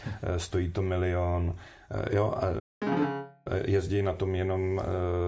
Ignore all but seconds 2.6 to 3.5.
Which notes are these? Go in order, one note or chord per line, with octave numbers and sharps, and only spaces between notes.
G#3
C#3
F3
D3
C#3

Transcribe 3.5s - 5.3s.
jezdí na tom jenom eh,